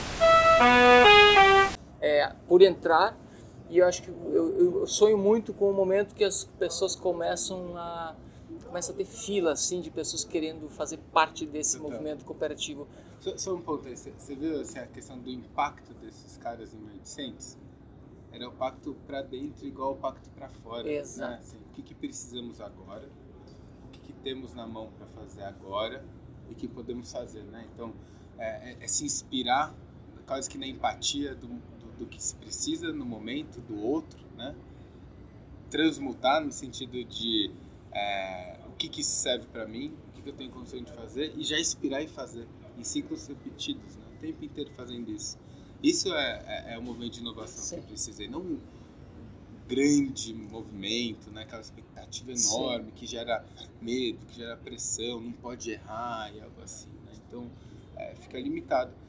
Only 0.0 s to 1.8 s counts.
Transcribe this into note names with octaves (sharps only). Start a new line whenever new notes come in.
E5
B3
G#4
G4